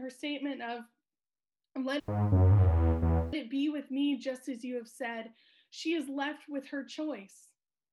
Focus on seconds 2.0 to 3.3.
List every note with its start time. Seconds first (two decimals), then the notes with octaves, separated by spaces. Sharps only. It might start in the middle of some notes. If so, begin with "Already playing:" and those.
2.08 G#2
2.32 F#2
2.51 G#2
2.58 F#2
2.67 E2
3.02 E2